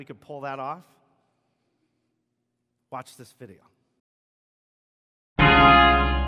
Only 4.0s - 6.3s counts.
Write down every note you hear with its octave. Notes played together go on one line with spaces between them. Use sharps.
C2 D3 G#3 C#4 F4 G#4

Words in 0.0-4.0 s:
could pull that off? Watch this video,